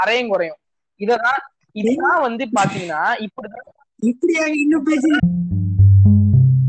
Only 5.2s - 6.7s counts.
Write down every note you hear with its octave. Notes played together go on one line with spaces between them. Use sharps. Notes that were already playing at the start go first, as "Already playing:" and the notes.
F3
G2
G2
G#3
C3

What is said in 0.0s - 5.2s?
அரையும் குறையும். இததான் இதுதான் வந்து பாத்தீங்கன்னா இப்படிதான்